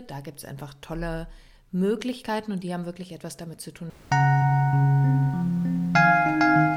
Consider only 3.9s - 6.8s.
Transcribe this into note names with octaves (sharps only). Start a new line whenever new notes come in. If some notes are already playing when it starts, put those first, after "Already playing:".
C#3 F#5 A#5
C#3
C#3
C4
F3
C4
D#3 F5 G#5
D#4
F5 G#5
D#3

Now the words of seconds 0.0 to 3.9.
da gibt es einfach tolle Möglichkeiten und die haben wirklich etwas damit zu tun,